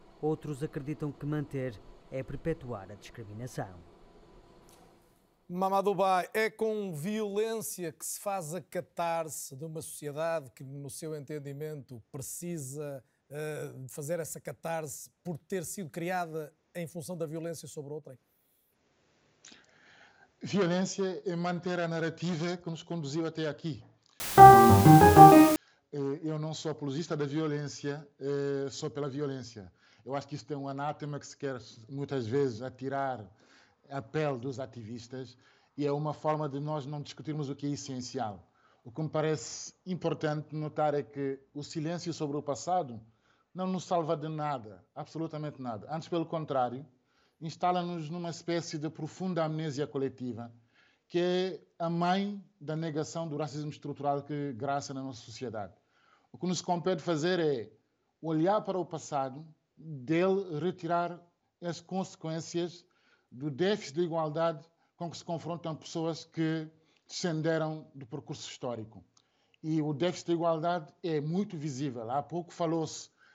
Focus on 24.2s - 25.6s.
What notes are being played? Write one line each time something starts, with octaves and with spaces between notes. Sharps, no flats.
C2 G4
A#2
G2
D#3
F2 G#4
D#3 G4
D#4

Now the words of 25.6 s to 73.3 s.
Eu não sou apologista da violência só pela violência. Eu acho que isso tem um anátema que se quer muitas vezes atirar a pele dos ativistas e é uma forma de nós não discutirmos o que é essencial. O que me parece importante notar é que o silêncio sobre o passado não nos salva de nada, absolutamente nada. Antes, pelo contrário, instala-nos numa espécie de profunda amnésia coletiva, que é a mãe da negação do racismo estrutural que graça na nossa sociedade. O que nos compete fazer é olhar para o passado, dele retirar as consequências do déficit de igualdade com que se confrontam pessoas que descenderam do percurso histórico. E o déficit de igualdade é muito visível. Há pouco falou-se